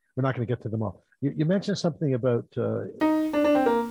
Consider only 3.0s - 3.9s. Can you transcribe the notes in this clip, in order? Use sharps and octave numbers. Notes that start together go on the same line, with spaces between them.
D#4
D4
D4
C4
A#3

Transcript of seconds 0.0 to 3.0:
we're not going to get to them all. You, you mentioned something about uh,